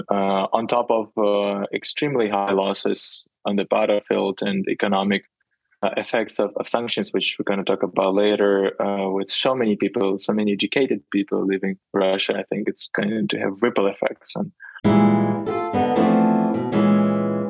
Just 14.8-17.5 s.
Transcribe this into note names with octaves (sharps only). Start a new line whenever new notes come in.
A#2 E3 G3 G#3 D#4 E4
F4 G4 A4
D3 B3 D#4
E3 F3 A3 B3 C4 D4
B2
A#2 E3 G#3 C#4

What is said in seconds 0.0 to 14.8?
Uh, on top of uh, extremely high losses on the battlefield and economic uh, effects of, of, sanctions, which we're going to talk about later, uh, with so many people, so many educated people leaving Russia, I think it's going to have ripple effects on,